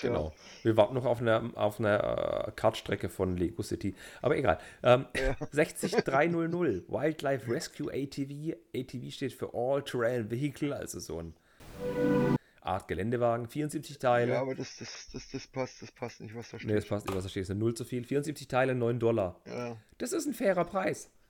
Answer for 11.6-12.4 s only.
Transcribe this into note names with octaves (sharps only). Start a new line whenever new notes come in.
C#3 E3 G3 B3 D4 B4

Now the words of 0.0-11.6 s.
Genau. Ja. Wir warten noch auf eine, auf eine äh, Kartstrecke von Lego City. Aber egal. Ähm, ja. 60300 Wildlife Rescue ATV. ATV steht für All Terrain Vehicle, also so ein